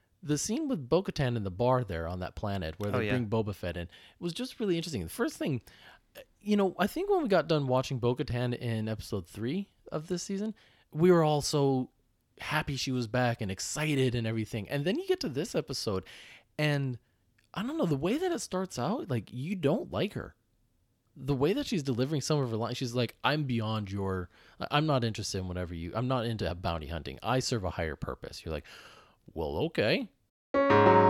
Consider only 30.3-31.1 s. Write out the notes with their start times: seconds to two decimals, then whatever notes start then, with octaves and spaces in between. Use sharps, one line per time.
30.54 C#4
30.70 G#2
30.86 F#3